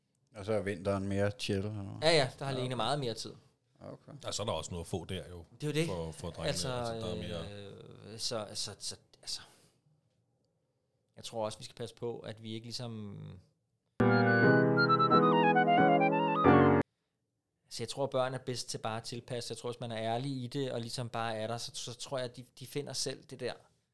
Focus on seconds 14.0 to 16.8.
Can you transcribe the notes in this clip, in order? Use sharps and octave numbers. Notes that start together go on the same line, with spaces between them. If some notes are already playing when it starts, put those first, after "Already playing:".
Already playing: A#2 G3 B3
F6
F#6
C3 E3 G#3
F6
E6
E6
E3 G#3 B3 D#4 E6
D#6
A#5
G#5
F#5
F5
E3 G#3 C#4 F#5
F5
G5
A5
A#5
A5
D#6
F#2 C#3 F#3 A#3 D4 D6
C#6
C6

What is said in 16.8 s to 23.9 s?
altså jeg tror, at børn er bedst til bare at tilpasse. Jeg tror, hvis man er ærlig i det, og ligesom bare er der, så, så tror jeg, at de, de finder selv det der